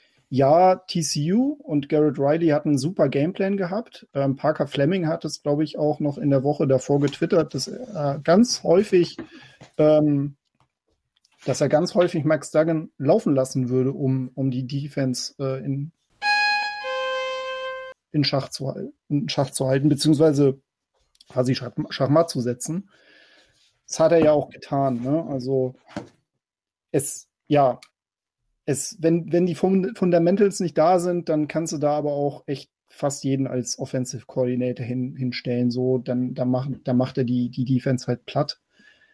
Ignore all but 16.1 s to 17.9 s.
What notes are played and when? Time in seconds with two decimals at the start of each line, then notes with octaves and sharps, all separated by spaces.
16.23 G#5
16.83 C5